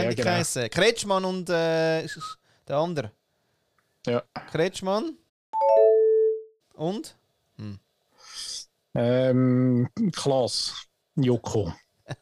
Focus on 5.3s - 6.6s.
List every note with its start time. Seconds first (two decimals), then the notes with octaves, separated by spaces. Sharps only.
5.53 A5
5.61 C#5
5.69 E5
5.77 A4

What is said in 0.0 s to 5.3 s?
haben ja, die genau. Kretschmann und äh, der andere. Ja. Kretschmann